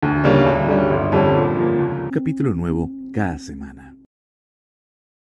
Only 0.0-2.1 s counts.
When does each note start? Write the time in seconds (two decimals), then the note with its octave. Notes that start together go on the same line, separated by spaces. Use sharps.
0.02 D2
0.24 C#3 G3 A#3 C#4
0.46 D2
0.68 D3 G3 C#4
0.90 G1
1.12 F2 D3 G3 C#4
1.35 A#2
1.57 F3 A#3
1.79 C#2